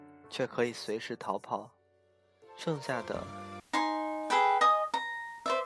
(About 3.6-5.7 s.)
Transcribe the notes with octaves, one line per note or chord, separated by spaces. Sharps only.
D#4 G#5 C6
G#4 A4 B4 G5
D#5 G#5 D#6
A#5
C5 D5 E5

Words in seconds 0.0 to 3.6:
却可以随时逃跑，剩下的